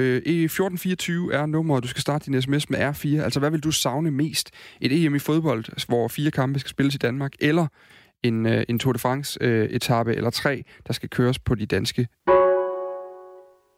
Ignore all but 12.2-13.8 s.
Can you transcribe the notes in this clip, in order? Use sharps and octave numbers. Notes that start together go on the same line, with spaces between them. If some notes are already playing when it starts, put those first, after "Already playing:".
F#4 G#4 C#5 B5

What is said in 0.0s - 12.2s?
Øh, 1424 er nummeret, du skal starte din sms med R4. Altså, hvad vil du savne mest? Et EM i fodbold, hvor fire kampe skal spilles i Danmark, eller en, øh, en Tour de France-etappe øh, eller tre, der skal køres på de danske